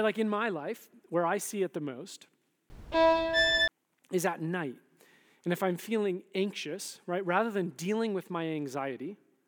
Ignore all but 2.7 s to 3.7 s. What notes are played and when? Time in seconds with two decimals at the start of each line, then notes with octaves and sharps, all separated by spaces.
2.93 E4
3.34 A6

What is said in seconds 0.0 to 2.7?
Like in my life, where I see it the most